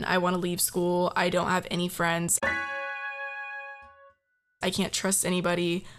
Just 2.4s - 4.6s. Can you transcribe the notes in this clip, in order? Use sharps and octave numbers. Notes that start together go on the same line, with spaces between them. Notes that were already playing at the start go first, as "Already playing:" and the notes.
C#5 G#5 F#6 A6 B6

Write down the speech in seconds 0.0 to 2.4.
I want to leave school. I don't have any friends.